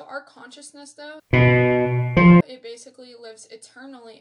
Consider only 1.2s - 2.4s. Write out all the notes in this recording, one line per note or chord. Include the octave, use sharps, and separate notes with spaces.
B2
F3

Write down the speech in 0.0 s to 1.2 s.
our consciousness though